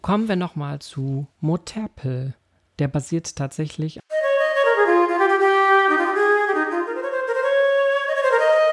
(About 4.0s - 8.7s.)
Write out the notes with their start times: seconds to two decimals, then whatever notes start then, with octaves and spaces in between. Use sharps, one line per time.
4.11 D#5
4.22 C#5
4.39 D#5
4.55 C#5
4.65 A#4
4.76 G#4
4.87 F4
5.09 F4
5.19 G4
5.30 G4
5.40 G4
5.89 D#4
5.98 F4
6.06 G4
6.15 G#4
6.47 G4
6.55 D#4
6.71 F4
6.86 A#4
6.95 C5
7.03 C#5
7.12 C5
7.27 A#4
7.35 C5
7.43 C#5
8.08 D#5
8.15 C#5
8.23 C5
8.32 A#4
8.40 D#5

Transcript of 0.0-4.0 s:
kommen wir nochmal zu Moterpel. Der basiert tatsächlich